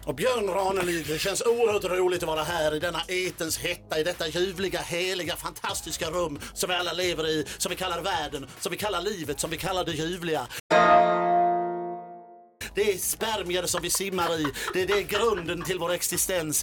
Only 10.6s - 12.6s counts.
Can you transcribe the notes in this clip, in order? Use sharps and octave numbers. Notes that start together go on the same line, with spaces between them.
F3 A3 A#3 F4 D#5